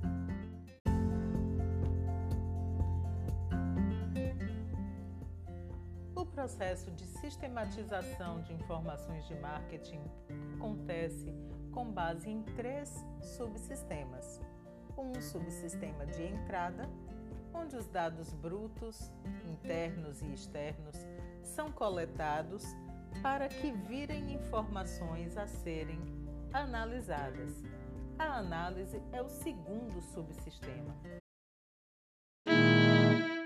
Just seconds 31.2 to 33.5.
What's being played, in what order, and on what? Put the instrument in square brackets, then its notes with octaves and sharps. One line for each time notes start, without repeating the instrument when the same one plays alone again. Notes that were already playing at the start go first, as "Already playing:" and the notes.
[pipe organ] A#2 D#3 G#3 [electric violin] E4